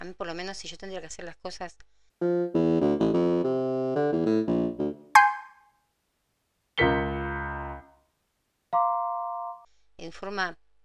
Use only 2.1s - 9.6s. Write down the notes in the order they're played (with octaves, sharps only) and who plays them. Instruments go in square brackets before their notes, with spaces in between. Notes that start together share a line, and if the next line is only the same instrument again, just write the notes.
[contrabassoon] F3
E2
D2
A1
F2
C3
D3
E2
A2
A#1
D2
[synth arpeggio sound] G#5 C6 G6
[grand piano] C#2 F4 A#4 B6 C#7 G7
[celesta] F5 A#5 C6 D6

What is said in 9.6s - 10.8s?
en forma